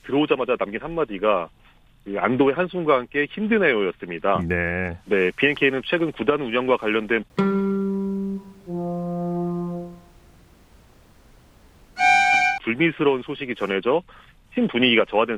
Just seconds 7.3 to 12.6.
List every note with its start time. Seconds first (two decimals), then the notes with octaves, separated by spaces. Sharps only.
7.39 G3
8.69 F3
11.99 F#5 G5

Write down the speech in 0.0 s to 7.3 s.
들어오자마자 남긴 한마디가 그 안도의 한숨과 함께 힘든 해요였습니다. 네. 네, BNK는 최근 구단 운영과 관련된